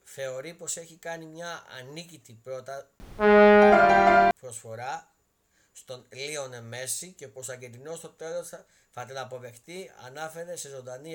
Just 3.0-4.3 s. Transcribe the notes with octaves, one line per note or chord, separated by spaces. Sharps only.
G#3
G5
G3 F4 F5
G4 G5
F4 F5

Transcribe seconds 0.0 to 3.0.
θεωρεί πως έχει κάνει μια ανίκητη πρώτα